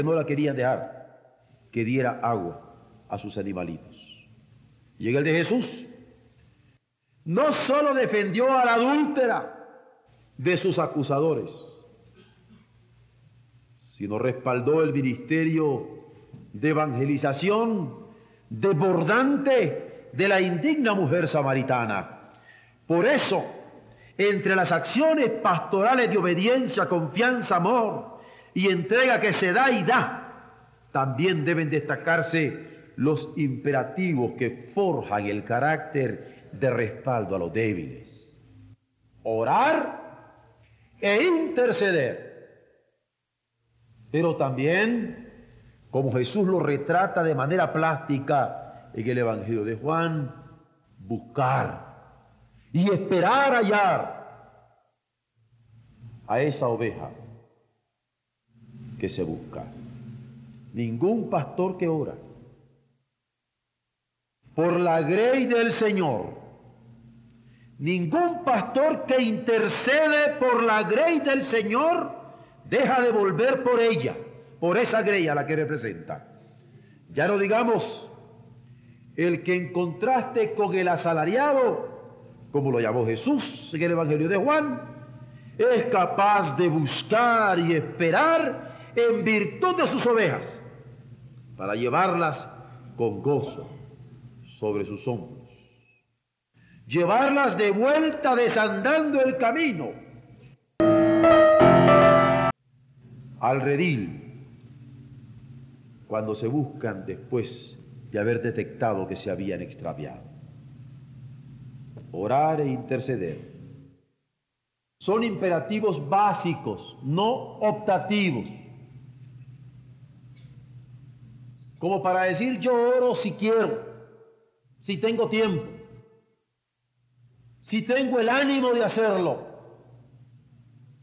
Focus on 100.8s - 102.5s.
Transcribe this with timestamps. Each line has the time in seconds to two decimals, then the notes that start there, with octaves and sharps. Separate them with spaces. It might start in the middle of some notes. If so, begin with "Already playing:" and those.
Already playing: A#1 A2 E3 D#5
101.24 E5
101.31 D#5
101.60 D2 C3 F3
101.88 D5 E5
102.02 D5 E5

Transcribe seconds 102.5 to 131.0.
al redil cuando se buscan después de haber detectado que se habían extraviado. Orar e interceder son imperativos básicos, no optativos. Como para decir yo oro si quiero, si tengo tiempo si tengo el ánimo de hacerlo.